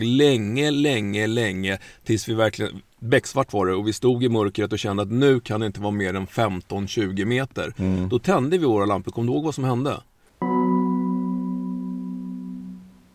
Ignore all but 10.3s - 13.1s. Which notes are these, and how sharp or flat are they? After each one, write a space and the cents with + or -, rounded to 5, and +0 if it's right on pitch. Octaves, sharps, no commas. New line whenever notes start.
F#3 +0 B3 +30 B5 +0